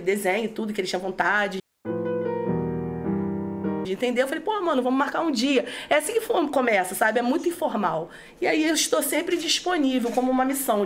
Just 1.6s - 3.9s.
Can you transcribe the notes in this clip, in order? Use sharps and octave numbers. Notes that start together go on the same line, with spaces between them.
A2 F3 B4
B4
B4
A#4
E2 B2 G3
G2 E3 G3
D#3 G3 A#4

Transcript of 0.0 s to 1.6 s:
ele desenha e tudo, que ele tinha vontade